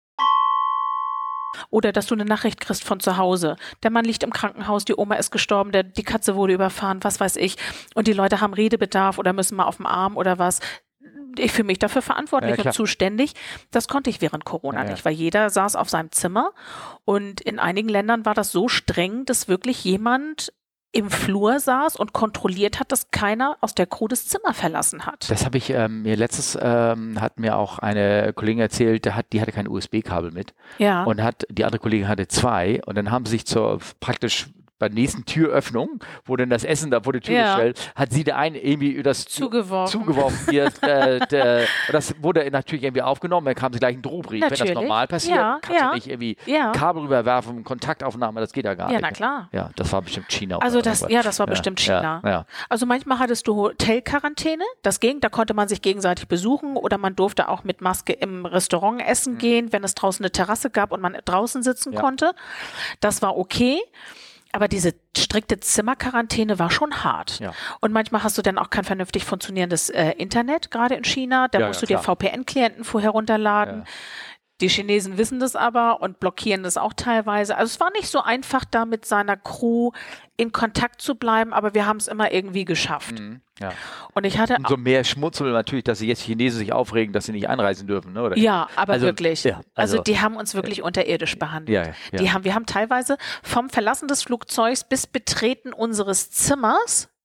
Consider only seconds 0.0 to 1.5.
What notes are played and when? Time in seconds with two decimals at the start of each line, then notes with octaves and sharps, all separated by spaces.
0.19 A5 C6 C#6 B6 G7